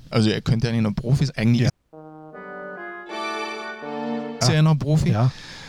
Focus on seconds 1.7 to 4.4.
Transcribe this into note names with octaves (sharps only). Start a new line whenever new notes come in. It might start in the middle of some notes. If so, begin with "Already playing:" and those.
D#3
D3 F#3 G3 B3
F4 G#4
G3 A3 E4 F#4 A4 D6
D3 A#3 A4